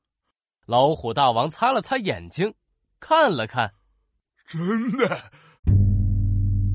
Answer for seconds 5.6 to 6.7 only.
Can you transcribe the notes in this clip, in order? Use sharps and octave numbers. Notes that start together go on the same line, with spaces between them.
E1 G2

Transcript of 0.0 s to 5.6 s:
老虎大王擦了擦眼睛，看了看，真的，